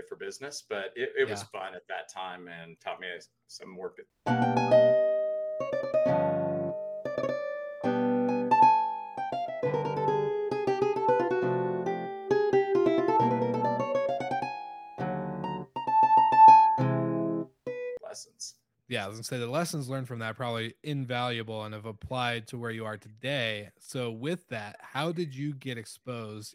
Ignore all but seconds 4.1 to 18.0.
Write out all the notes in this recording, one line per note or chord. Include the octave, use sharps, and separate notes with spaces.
B2 G3 A#3 D4 F#5
G5
G#5
D#5
C#5
D5
D5
D#5
G2 D3 F3 A3 C#4
D5
D5
C#5
D5
B2 G3 B3 D4 G5
G#5
A5
G#5
G5
F5
E5
G2 D3 G3 B4
A#4
A#4
A4
G#4
G#4
G4
G#4
A4
B4
F4
F#4
C3 F3 A3 D4
G4
G#4
G4
F4
E4
F4
A4
B2 G3 A#3 A#4
B4
A#4
A4
D5
C#5
C#5
F5
F#5
G5
G#5
D#2 D3 F#3
A#5
A#5
A5
A5
A#5
A5
G#5
C3 E3 G#3
B4